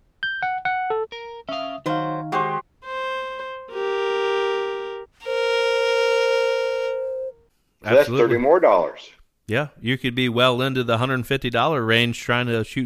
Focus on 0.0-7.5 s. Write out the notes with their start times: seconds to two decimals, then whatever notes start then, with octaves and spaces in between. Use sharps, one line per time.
0.23 G6
0.43 F#5
0.65 F#5
0.90 A4
1.12 A#4
1.49 C#4 E5 F5 D#6
1.86 D#3 F#3 D#4 C5 F5
2.32 G#3 F#4 G4 C5
2.85 C5
3.73 G4 A#4
5.26 A#4 C5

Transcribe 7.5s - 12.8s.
So that's thirty more dollars. Yeah, you could be well into the hundred and fifty dollar range trying to shoot